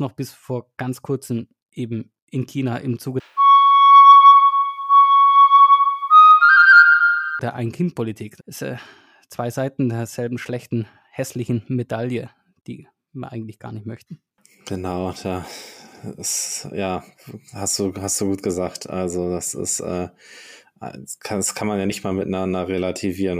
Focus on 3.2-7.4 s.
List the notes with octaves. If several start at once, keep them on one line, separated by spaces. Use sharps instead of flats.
C#6
C#6
D#6
F6
G6
F6
G6
F6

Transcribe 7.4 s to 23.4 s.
der Ein-Kind-Politik. Das ist äh, zwei Seiten derselben schlechten, hässlichen Medaille, die wir eigentlich gar nicht möchten. Genau, da ist, ja, hast du, hast du gut gesagt. Also das ist, äh, das kann, das kann man ja nicht mal miteinander relativieren,